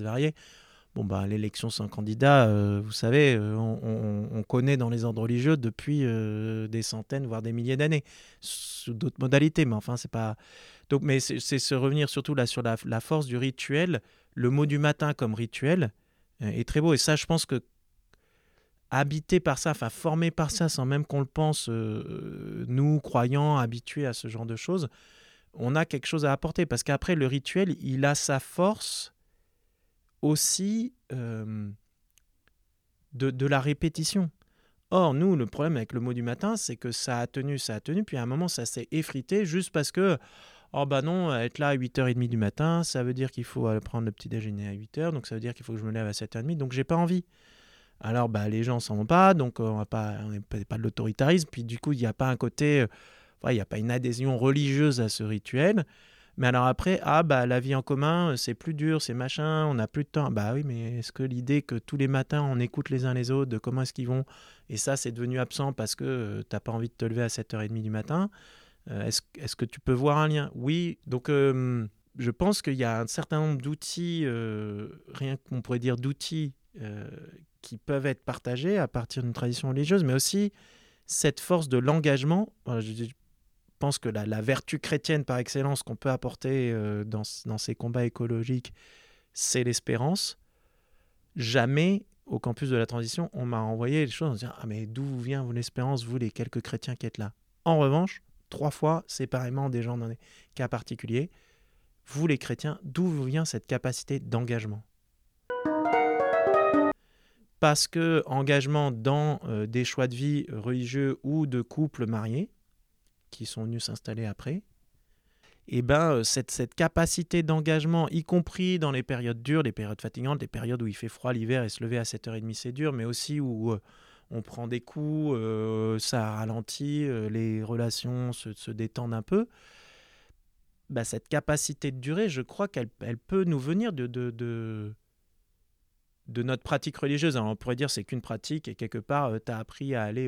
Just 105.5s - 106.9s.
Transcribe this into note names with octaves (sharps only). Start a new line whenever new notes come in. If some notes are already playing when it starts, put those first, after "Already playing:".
Already playing: B4
D#4
F5
A#4 F#5
C#5
E5
G4
D#5
D4 D#5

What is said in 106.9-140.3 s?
Parce que engagement dans euh, des choix de vie religieux ou de couples mariés, qui sont venus s'installer après, et ben cette, cette capacité d'engagement, y compris dans les périodes dures, les périodes fatigantes, les périodes où il fait froid l'hiver et se lever à 7h30 c'est dur, mais aussi où euh, on prend des coups, euh, ça ralentit, euh, les relations se, se, détendent un peu. Bah, cette capacité de durée, je crois qu'elle elle peut nous venir de, de, de, notre pratique religieuse. Alors on pourrait dire c'est qu'une pratique et quelque part tu as appris à aller